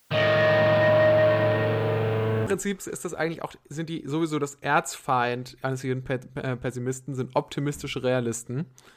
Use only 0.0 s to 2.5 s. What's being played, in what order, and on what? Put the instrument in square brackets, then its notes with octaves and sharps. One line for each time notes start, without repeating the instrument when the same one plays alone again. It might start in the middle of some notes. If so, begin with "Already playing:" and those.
[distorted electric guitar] A2 D#3 [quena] D#5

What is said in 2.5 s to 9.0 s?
Prinzip ist das eigentlich auch sind die sowieso das Erzfeind eines jeden äh, Pessimisten sind optimistische Realisten,